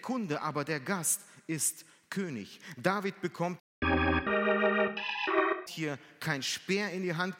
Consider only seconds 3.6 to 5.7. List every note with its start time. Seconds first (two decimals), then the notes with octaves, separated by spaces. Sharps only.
3.82 E2 C4 D#4 G4 C#5 G#5
4.26 G#3 G4 A#4 D#5
4.97 G#5 A5 B5
5.27 E4 F#4 G4 D#5